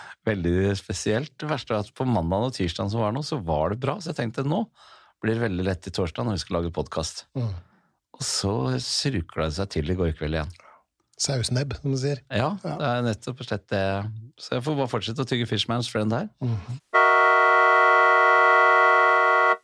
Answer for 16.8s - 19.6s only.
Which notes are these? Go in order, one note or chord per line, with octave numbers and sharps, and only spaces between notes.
F#4 A#4 D#5 E5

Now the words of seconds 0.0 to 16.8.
veldig spesielt. Det verste er at på mandag og tirsdag som var nå, så var det bra. Så jeg tenkte nå blir det veldig lett i torsdag når vi skal lage podkast. Mm. Og så surkla det seg til i går kveld igjen. Sausnebb, som du sier. Ja, det er nettopp og slett det. Så jeg får bare fortsette å tygge Fishman's Friend her.